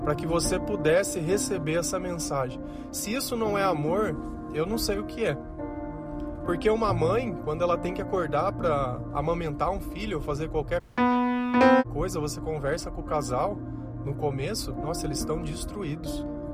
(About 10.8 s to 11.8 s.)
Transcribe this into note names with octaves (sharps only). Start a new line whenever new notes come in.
B3
B3
C4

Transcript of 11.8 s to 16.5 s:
coisa, você conversa com o casal no começo, nossa, eles estão destruídos.